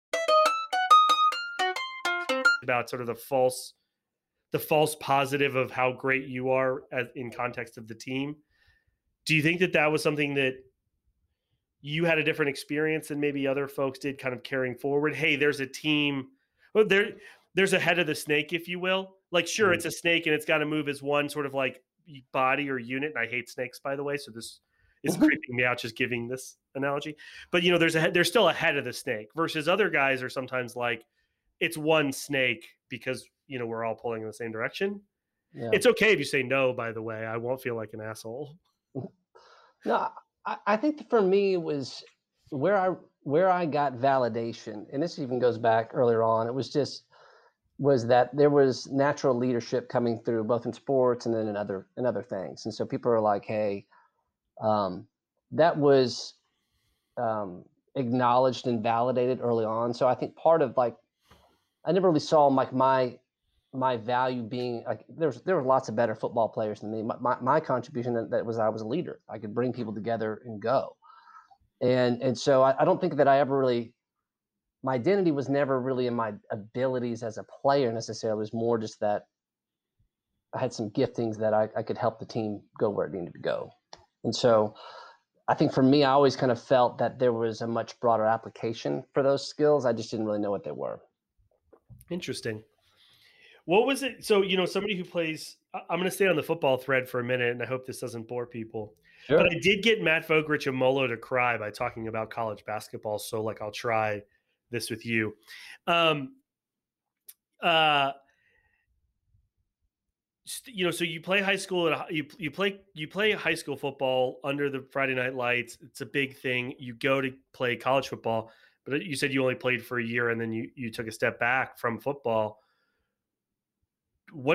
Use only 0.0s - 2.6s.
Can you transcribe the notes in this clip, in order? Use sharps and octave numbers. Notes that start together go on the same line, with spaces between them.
E5
D#5
E6
F#5
D#6
D#6
F6
F#4
C6
F4
C4
F6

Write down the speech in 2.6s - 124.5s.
about sort of the false the false positive of how great you are as, in context of the team do you think that that was something that you had a different experience than maybe other folks did kind of carrying forward? Hey there's a team well, there there's a head of the snake if you will. Like sure mm-hmm. it's a snake and it's got to move as one sort of like body or unit and i hate snakes by the way so this is mm-hmm. creeping me out just giving this analogy but you know there's a there's still a head of the snake versus other guys are sometimes like it's one snake because you know we're all pulling in the same direction yeah. it's okay if you say no by the way i won't feel like an asshole no I, I think for me it was where I where I got validation, and this even goes back earlier on. It was just was that there was natural leadership coming through both in sports and then in other in other things, and so people are like, "Hey, um, that was um, acknowledged and validated early on." So I think part of like I never really saw like my my value being like there's there were lots of better football players than me. My, my, my contribution that, that was I was a leader. I could bring people together and go. And and so I, I don't think that I ever really my identity was never really in my abilities as a player necessarily. It was more just that I had some giftings that I, I could help the team go where it needed to go. And so I think for me, I always kind of felt that there was a much broader application for those skills. I just didn't really know what they were. Interesting. What was it? So, you know, somebody who plays, I'm going to stay on the football thread for a minute, and I hope this doesn't bore people. Sure. But I did get Matt Vogrich and Molo to cry by talking about college basketball. So, like, I'll try this with you. Um, uh, you know, so you play high school and you you play you play high school football under the Friday night lights. It's a big thing. You go to play college football, but you said you only played for a year and then you you took a step back from football. What